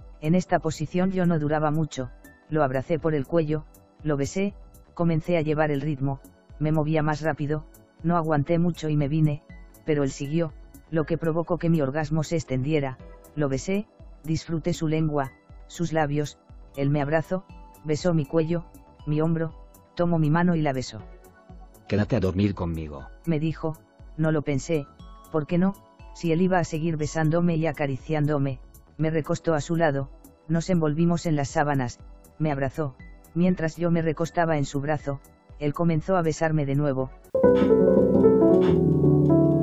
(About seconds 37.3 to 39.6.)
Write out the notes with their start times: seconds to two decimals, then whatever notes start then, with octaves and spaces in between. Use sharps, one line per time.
37.35 C5
37.43 C2 B4
37.61 C2
37.70 A4
37.79 F#3
37.87 C5
37.97 C2 B4
38.14 C2
38.23 A4
38.32 C3
38.41 E4
38.50 F#3 F#4
38.67 E2
38.85 D3
39.03 D3 F#4
39.21 F#3
39.30 E4